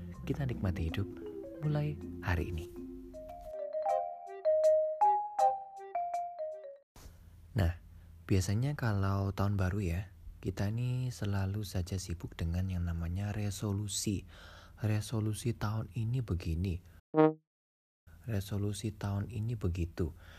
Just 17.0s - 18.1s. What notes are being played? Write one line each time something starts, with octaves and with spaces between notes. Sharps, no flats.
D#3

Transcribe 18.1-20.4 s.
resolusi tahun ini begitu.